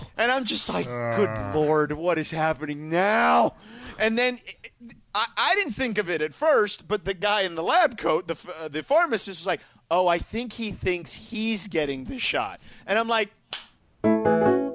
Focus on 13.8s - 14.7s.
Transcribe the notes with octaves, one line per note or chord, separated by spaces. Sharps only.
A3 E4
E3 G#4
G#4
C#4 F#4